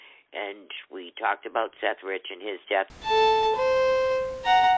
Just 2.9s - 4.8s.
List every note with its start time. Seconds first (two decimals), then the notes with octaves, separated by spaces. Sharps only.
3.04 A4 A5
3.55 C5
4.44 F#5 A#5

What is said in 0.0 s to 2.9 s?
And we talked about Seth Rich and his death.